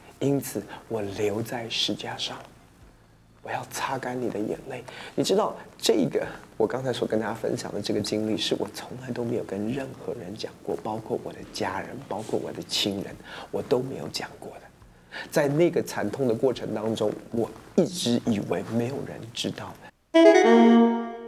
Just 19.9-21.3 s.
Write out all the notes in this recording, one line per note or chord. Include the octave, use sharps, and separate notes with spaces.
E4
G#4
F#4
A#3